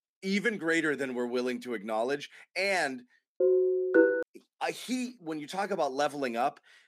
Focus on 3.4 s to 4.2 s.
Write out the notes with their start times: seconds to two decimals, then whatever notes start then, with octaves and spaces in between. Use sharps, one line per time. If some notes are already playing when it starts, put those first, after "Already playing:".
Already playing: F#4 C5
3.94 E4 G4 B4 F#6